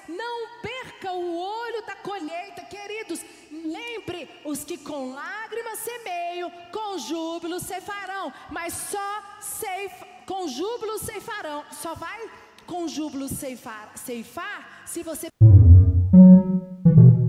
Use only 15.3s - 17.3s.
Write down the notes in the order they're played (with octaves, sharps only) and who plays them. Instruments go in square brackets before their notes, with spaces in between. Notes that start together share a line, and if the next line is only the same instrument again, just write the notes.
[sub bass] A2
F#2
E2
F#2
F#3
E3
B2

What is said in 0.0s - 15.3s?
não perca o olho da colheita, queridos. Lembre, os que com lágrimas semeiam, com júbilo ceifarão. Mas só ceif, com júbilo ceifarão. Só vai com júbilo ceifar, ceifar se você